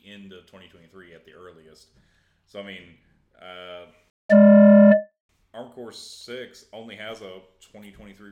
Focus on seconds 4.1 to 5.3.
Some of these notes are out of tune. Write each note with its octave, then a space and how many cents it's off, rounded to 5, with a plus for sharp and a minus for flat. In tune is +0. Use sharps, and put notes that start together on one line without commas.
G#3 +0 D5 +0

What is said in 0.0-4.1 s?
end of 2023 at the earliest. So I mean, uh,